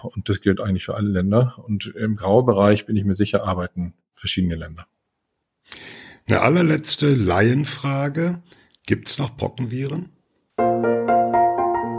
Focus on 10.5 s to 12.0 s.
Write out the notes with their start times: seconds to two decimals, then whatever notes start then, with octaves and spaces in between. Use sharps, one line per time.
10.58 A#2 C5 F5
10.83 A#3 A#4 D5
11.08 A#2 C5 F5
11.33 F4 F5 A#5
11.58 F4 G5 C6
11.74 F5 A#5
11.83 A#2